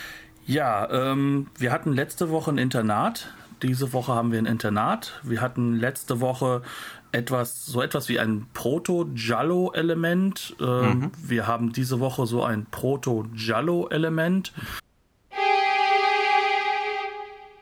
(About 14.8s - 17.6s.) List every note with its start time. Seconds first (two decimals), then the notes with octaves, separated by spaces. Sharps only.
15.35 G4 G#4